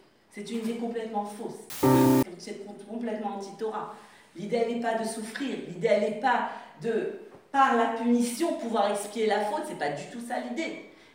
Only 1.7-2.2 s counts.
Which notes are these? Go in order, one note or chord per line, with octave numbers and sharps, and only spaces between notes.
C3 D4
E4
D4